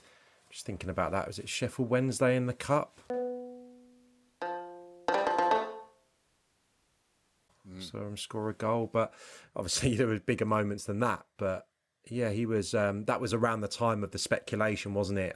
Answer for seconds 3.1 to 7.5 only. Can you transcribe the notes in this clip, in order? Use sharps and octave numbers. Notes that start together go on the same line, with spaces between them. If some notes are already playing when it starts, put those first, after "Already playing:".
Already playing: B3
F3
F3
G3
F3
F3
A3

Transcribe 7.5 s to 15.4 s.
Mm. Saw him score a goal, but obviously there were bigger moments than that. But yeah, he was. Um, that was around the time of the speculation, wasn't it?